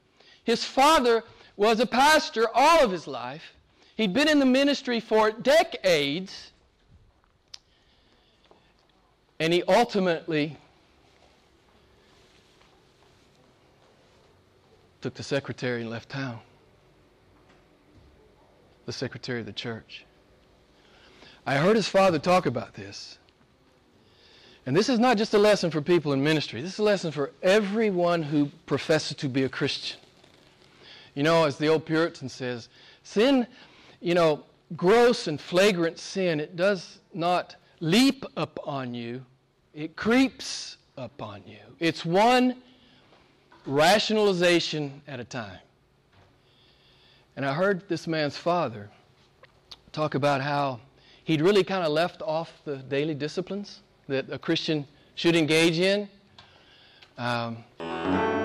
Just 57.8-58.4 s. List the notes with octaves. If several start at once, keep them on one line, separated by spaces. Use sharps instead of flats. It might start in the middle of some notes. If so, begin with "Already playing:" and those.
Already playing: E2
B2
F#2
G2 A3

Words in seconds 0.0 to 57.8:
His father was a pastor all of his life. He'd been in the ministry for decades. And he ultimately took the secretary and left town. The secretary of the church. I heard his father talk about this. And this is not just a lesson for people in ministry, this is a lesson for everyone who professes to be a Christian. You know, as the old Puritan says, sin, you know, gross and flagrant sin, it does not leap upon you, it creeps upon you. It's one rationalization at a time. And I heard this man's father talk about how he'd really kind of left off the daily disciplines that a Christian should engage in. Um,